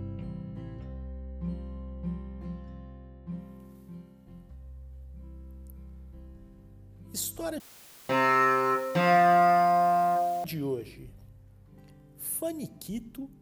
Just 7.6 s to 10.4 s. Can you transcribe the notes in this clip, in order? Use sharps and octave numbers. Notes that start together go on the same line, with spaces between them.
C3
F3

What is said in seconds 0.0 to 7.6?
História